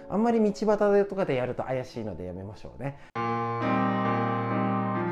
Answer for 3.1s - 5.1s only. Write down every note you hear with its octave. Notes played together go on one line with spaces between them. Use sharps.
A#2
G3 C4 D#4
A#2
G3 C4 D#4
F3